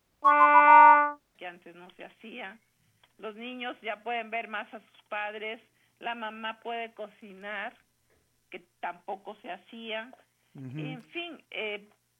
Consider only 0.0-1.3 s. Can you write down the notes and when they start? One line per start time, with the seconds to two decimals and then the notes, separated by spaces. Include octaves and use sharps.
0.24 D4 C#6
0.39 C6
0.53 B5
0.66 A#5